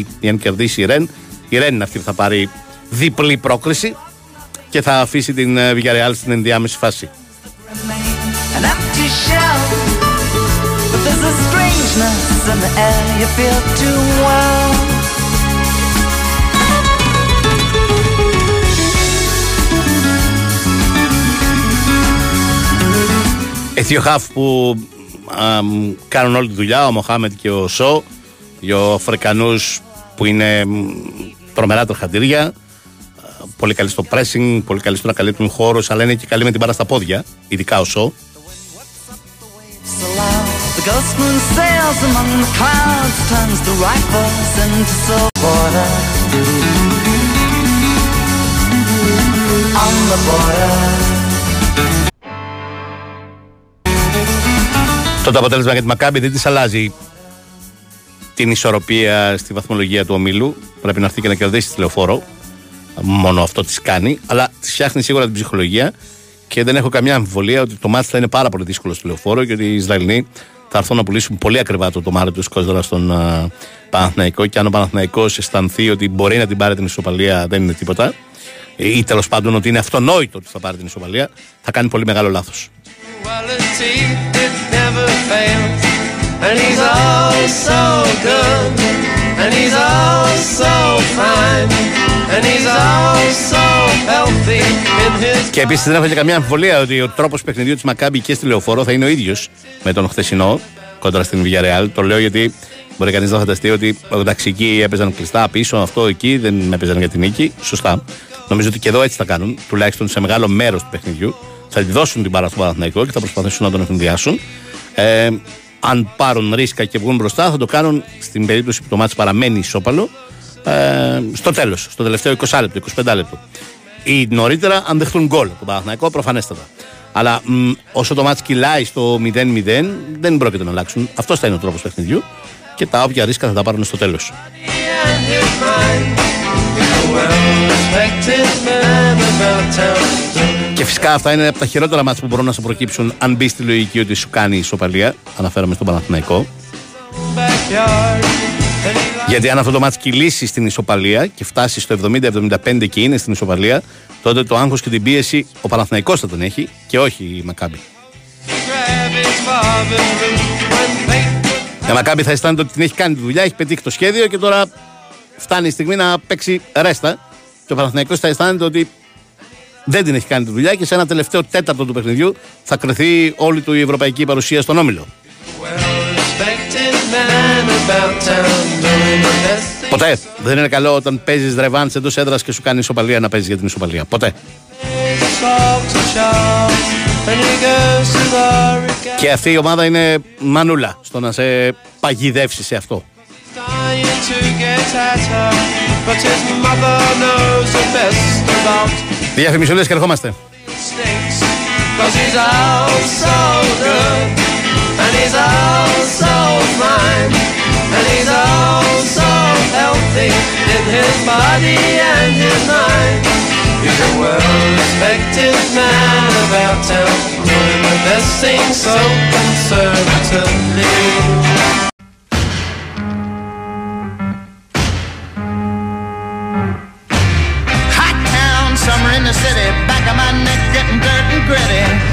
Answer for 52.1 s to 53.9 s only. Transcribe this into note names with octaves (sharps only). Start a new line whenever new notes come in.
G2 D3 A3 C4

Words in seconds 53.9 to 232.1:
Το αποτέλεσμα για τη Μακάμπη δεν της αλλάζει την ισορροπία στη βαθμολογία του ομίλου. Πρέπει να έρθει και να κερδίσει τη λεωφόρο. Μόνο αυτό τη κάνει. Αλλά τη φτιάχνει σίγουρα την ψυχολογία και δεν έχω καμιά αμφιβολία ότι το μάτι θα είναι πάρα πολύ δύσκολο στη λεωφόρο και ότι οι Ισραηλοί θα έρθουν να πουλήσουν πολύ ακριβά το τομάτι τους Σκόζερα στον α, Παναθηναϊκό. Και αν ο Παναθηναϊκός αισθανθεί ότι μπορεί να την πάρει την ισοπαλία, δεν είναι τίποτα. Ή τέλος πάντων ότι είναι αυτονόητο ότι θα πάρει την ισοπαλία, θα κάνει πολύ μεγάλο λάθος. Quality, it never fails. And he's all so good. And he's all so fine. And he's all so healthy in his Και επίσης δεν έχω και καμία αμφιβολία ότι ο τρόπος παιχνιδιού της Μακάμπη και στη λεωφόρο θα είναι ο ίδιος με τον χθεσινό κόντρα στην Villarreal. Το λέω γιατί μπορεί κανείς να φανταστεί ότι εντάξει εκεί έπαιζαν κλειστά πίσω, αυτό εκεί δεν έπαιζαν για την νίκη. Σωστά. Νομίζω ότι και εδώ έτσι θα κάνουν, τουλάχιστον σε μεγάλο μέρος του παιχνιδιού. Θα τη δώσουν την μπάρα στον Παναθηναϊκό και θα προσπαθήσουν να τον εφημδιάσουν. Ε, αν πάρουν ρίσκα και βγουν μπροστά, θα το κάνουν στην περίπτωση που το μάτι παραμένει ισόπαλο ε, στο τέλος, στο τελευταίο 20 λεπτό, 25 λεπτό. Ή νωρίτερα, αν δεχτούν γκολ από τον Παναθηναϊκό, προφανέστατα. Αλλά μ, όσο το μάτς κυλάει στο 0-0, δεν πρόκειται να αλλάξουν. Αυτός θα είναι ο τρόπος παιχνιδιού και τα όποια ρίσκα θα τα πάρουν στο τέλος. and his mind. He's a well-respected man about town. Και φυσικά αυτά είναι από τα χειρότερα μάτια που μπορούν να σου προκύψουν αν μπεις στη λογική ότι σου κάνει ισοπαλία. Αναφέρομαι στον Παναθηναϊκό. Backyard. And he Γιατί αν αυτό το μάτς κυλήσει στην ισοπαλία και φτάσει στο 70-75 και είναι στην ισοπαλία, τότε το άγχος και την πίεση ο Παναθηναϊκός θα τον έχει και όχι η Μακάμπη. grab his father's boot when fate Η Μακάμπη θα αισθάνεται ότι την έχει κάνει τη δουλειά, έχει πετύχει το σχέδιο και τώρα φτάνει η στιγμή να παίξει ρέστα. Και ο Παναθηναϊκός θα αισθάνεται ότι δεν την έχει κάνει τη δουλειά και σε ένα τελευταίο τέταρτο του παιχνιδιού θα κρυθεί όλη του η ευρωπαϊκή παρουσία στον όμιλο. well-respected man about town doing the best thing. Ποτέ δεν είναι καλό όταν παίζεις ρεβάν εντός έδρας και σου κάνει ισοπαλία να παίζεις για την ισοπαλία. Ποτέ. Talk to Charles and he goes to the regatta. Και αυτή η ομάδα είναι μανούλα στο να σε παγιδεύσει σε αυτό. Dying to get at her, but his mother knows the best about Διαφημισούλες και ερχόμαστε. mistakes. Cause he's out so good, and he's out so fine, and he's out so healthy in his body and his mind. He's a well-respected man about town, doing the best thing so conservatively. Hot town, summer in the city, back of my neck getting dirt and gritty.